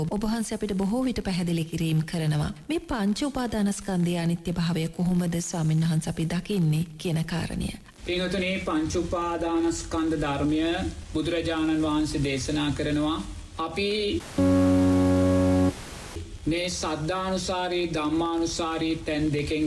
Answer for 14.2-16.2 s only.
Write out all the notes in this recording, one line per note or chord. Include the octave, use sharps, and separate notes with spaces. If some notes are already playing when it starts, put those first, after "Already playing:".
F#2 C#4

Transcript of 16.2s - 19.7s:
මේ සද්ධානුසාරී ධම්මානුසාරී තැන් දෙකෙන්